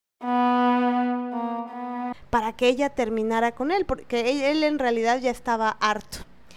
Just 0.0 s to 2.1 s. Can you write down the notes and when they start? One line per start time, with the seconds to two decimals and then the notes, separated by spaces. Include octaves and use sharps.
0.25 B3
1.33 A#3
1.70 B3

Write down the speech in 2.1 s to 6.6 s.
para que ella terminara con él? Porque él, en realidad ya estaba harto.